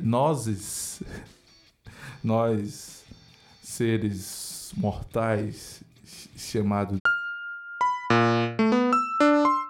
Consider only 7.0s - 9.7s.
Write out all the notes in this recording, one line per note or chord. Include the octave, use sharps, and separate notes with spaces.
F6
B5
A#2
A3
B3
E6
D4
C6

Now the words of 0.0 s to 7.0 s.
nós, nós, seres mortais, chamados